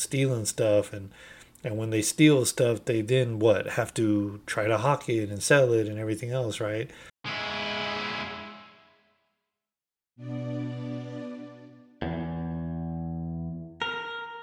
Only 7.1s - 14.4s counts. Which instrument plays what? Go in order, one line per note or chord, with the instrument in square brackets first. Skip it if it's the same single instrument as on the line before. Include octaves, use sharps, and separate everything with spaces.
[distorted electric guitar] G#3 E4
[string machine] B2 B3 D4 D5
[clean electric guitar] E2
A#4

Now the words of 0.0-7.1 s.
stealing stuff and and when they steal stuff, they then what have to try to hawk it and sell it and everything else, right?